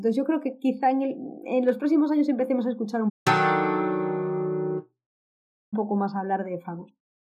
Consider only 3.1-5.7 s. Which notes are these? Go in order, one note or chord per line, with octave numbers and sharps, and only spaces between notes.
D#3 F#3 D4 A4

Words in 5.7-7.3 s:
poco más hablar de fagos.